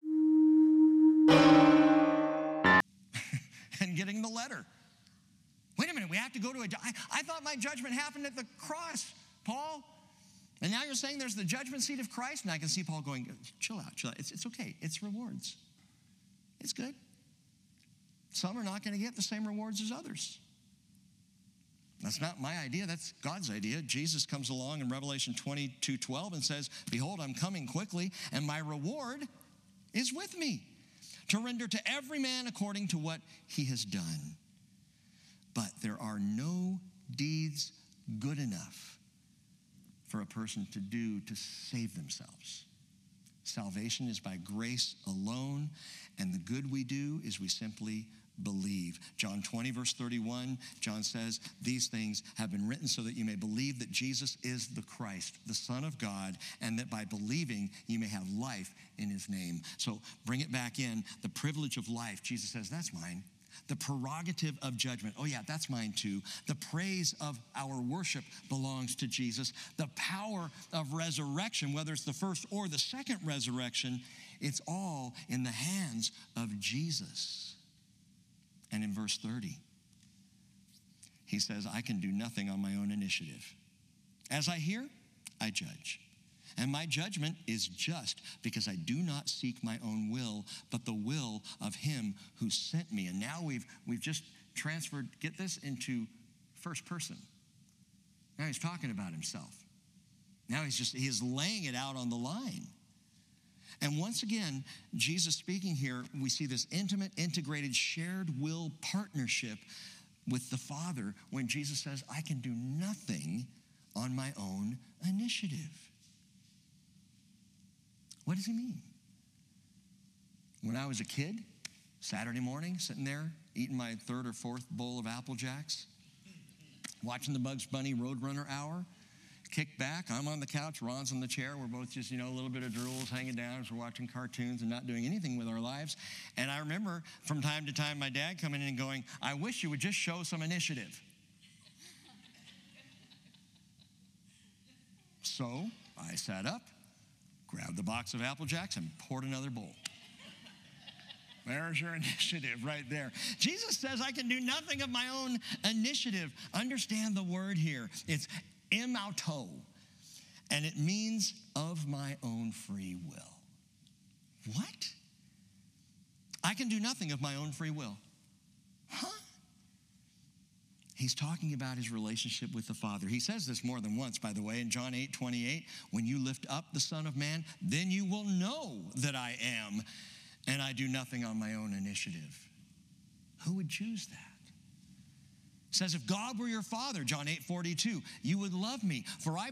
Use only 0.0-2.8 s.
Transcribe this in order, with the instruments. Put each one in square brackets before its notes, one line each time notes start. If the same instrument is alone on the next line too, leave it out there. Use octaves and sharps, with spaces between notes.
[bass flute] D#4
[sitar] D#3 C4 C#5 [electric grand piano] D4 B4
[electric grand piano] F#2 A6